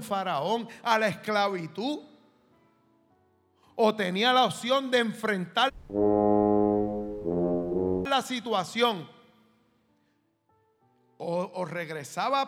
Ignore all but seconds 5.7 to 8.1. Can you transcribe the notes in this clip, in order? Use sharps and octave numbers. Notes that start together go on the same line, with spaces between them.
G#2
F2
F#2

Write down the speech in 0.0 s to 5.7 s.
Faraón a la esclavitud. O tenía la opción de enfrentar